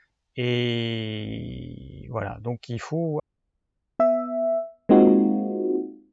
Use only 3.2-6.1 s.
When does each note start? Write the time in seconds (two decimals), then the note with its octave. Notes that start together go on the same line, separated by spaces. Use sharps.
3.99 B3 E5
4.89 G#3 A#3 C4 D#4 F4 F#4